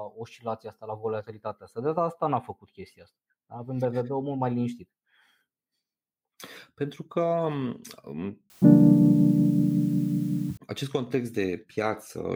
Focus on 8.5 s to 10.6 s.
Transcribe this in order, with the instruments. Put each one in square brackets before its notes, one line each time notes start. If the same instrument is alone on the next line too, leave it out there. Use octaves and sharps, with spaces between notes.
[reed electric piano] C#3 E3 F#3 G3 A#3 D4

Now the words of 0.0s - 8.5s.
oscilația asta, la volatilitatea asta. De data asta n-a făcut chestia asta. Avem BVB-ul mult mai liniștit. Pentru că um,